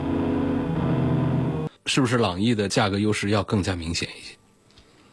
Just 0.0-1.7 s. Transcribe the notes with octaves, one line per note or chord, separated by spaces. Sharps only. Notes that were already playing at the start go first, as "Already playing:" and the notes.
Already playing: F#1 E2 C#3 E3
F1 E2 C3 D#3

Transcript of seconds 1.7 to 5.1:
是不是朗逸的价格优势要更加明显一些？